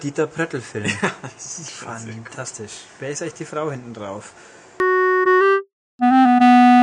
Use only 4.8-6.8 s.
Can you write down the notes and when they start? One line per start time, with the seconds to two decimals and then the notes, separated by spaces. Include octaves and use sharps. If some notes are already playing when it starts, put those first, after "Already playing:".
Already playing: F#4
5.26 F#4
5.41 G4
6.02 B3
6.11 C4
6.26 B3
6.40 B3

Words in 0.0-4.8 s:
Dieter Pröttl-Film. Ja, das ist fantastisch. Wer ist eigentlich die Frau hinten drauf?